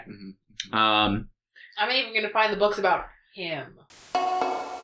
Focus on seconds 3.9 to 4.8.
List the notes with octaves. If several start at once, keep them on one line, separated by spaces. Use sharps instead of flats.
F#4
F#4